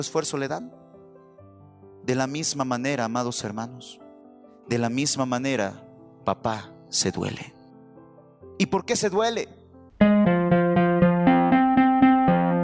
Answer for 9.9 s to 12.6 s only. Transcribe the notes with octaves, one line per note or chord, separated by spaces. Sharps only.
G#3
F3
F3
F3
F3
C4
C4
C4
C4
F3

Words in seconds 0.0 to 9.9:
esfuerzo le dan? De la misma manera, amados hermanos, de la misma manera, papá se duele. ¿Y por qué se duele?